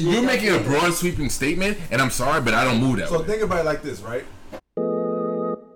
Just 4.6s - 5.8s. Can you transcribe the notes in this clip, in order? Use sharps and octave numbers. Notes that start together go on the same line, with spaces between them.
F3 A3 B3 G#4 D#5